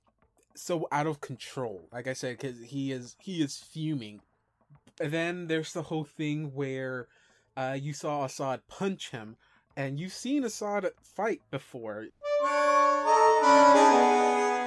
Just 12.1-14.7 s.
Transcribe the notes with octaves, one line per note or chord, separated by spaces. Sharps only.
D5
D4 C#5 C#6
A4 D#5 A#5
C#4 D4 B5
D#4 G#4 A5
B3 G#4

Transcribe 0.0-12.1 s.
so out of control. Like I said, because he is, he is fuming. And then there's the whole thing where, uh, you saw Assad punch him, and you've seen Assad fight before.